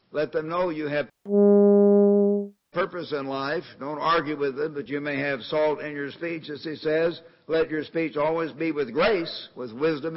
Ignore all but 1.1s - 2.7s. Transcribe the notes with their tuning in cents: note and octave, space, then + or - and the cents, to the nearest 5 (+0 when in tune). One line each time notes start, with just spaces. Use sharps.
G#3 -40